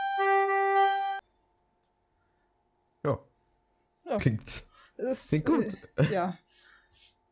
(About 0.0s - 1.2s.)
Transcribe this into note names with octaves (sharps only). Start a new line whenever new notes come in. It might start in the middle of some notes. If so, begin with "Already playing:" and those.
Already playing: G5
G4
G4
G5